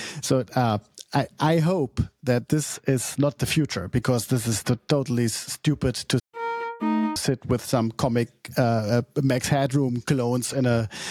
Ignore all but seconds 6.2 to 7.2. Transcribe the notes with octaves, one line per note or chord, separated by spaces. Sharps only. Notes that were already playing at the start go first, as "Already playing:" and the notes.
A#4
A3 D#4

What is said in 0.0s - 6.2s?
So, uh, I, I hope that this is not the future because this is totally stupid to